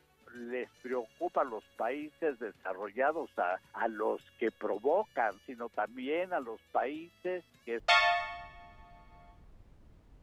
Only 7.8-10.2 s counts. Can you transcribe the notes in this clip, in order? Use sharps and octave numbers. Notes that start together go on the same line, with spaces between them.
D#5 F5 A5 C#6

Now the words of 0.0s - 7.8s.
les preocupa a los países desarrollados, a, a los que provocan, sino también a los países que